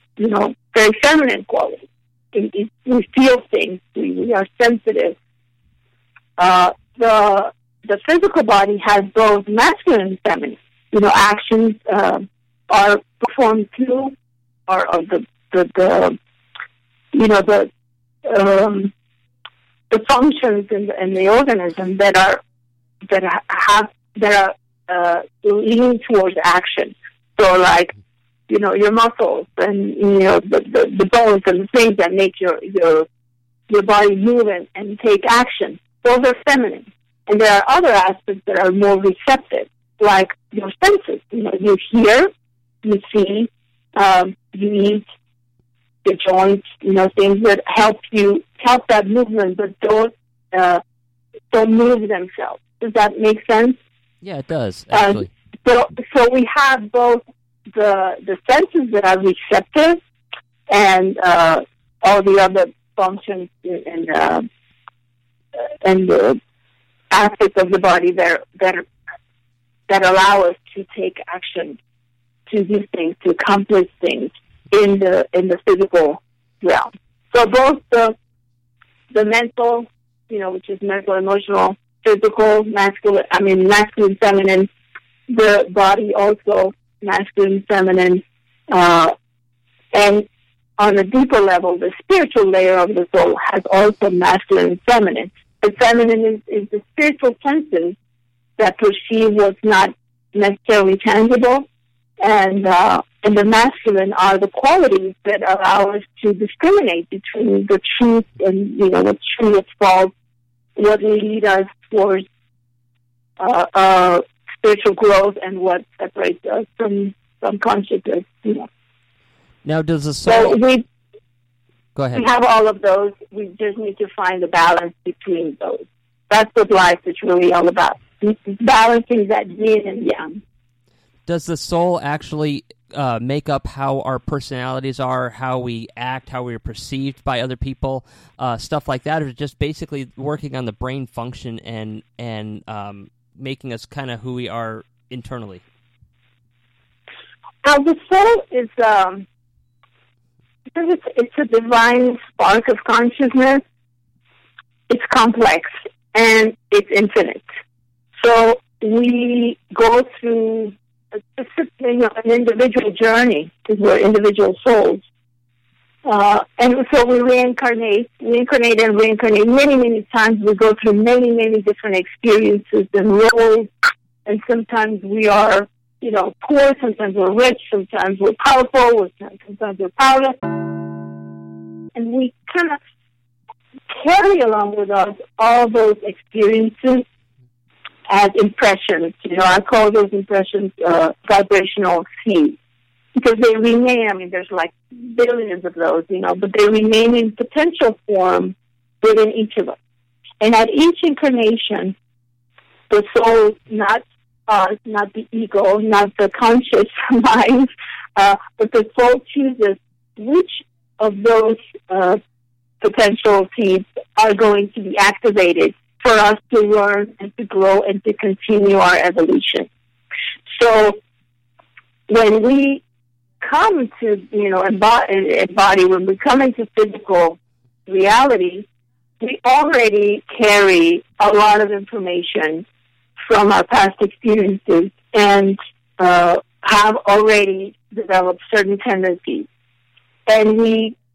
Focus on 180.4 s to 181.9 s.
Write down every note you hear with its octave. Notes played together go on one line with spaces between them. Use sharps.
D3 A3 E4